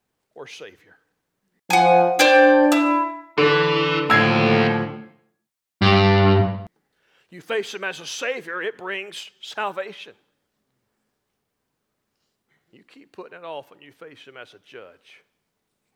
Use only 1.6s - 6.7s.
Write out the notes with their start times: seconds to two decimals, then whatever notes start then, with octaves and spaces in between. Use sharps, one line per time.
1.70 F3 F#5 G#5
2.19 D4 C5 D5 G5
2.72 E4
3.38 D3 E3 D4
4.10 D#2 A2 D3 F3 E6 G#6 C7
5.82 G2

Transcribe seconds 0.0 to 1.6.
or Savior.